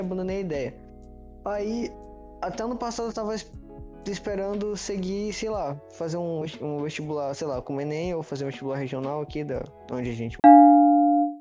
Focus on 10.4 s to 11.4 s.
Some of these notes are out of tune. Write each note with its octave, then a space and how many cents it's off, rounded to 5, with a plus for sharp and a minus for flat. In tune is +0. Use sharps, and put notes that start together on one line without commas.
D4 +0 F5 +0